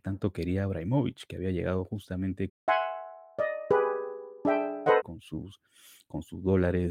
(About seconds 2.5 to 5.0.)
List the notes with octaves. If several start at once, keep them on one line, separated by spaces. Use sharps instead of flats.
E5 F#5 G#5 C6
D5 D#5
G4 G#4 B4
D4 G#4 E5 G5
A4 B4 C5 D#5 F#5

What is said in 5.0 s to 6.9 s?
con sus, con sus dólares